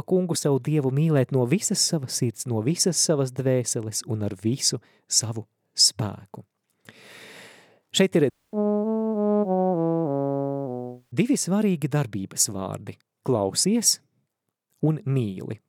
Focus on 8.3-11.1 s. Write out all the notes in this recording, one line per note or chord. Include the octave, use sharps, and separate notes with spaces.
G#3
A3
G#3
F#3
E3
C#3
B2